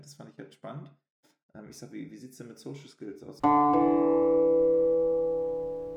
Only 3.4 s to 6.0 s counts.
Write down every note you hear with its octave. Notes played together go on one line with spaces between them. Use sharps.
D3
E3